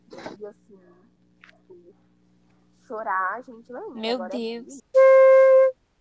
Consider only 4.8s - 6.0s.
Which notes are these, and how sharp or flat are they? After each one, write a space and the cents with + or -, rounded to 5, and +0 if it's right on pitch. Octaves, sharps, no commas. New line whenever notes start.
C5 +20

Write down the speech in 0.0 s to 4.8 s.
e assim, tipo, chorar, gente lembra. Meu Agora, rir, Deus.